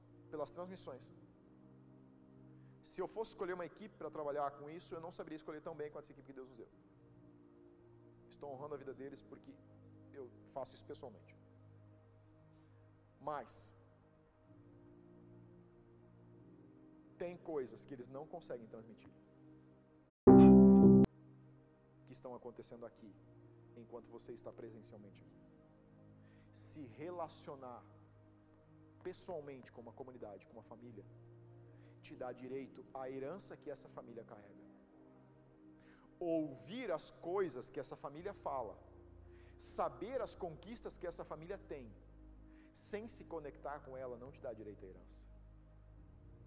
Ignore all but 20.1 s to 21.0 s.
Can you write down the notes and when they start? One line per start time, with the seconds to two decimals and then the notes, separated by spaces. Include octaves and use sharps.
20.27 C2 C3 G3
20.82 C3 G3